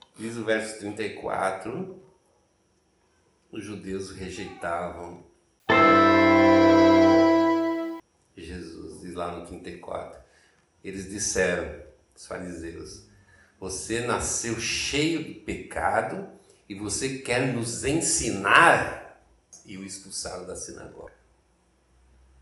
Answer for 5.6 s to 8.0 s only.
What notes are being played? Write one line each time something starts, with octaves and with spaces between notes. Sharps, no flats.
G2 E4 A4 C5 G5 E6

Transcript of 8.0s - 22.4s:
Jesus, diz lá no 34. Eles disseram, os fariseus, você nasceu cheio de pecado e você quer nos ensinar? E o expulsaram da sinagoga.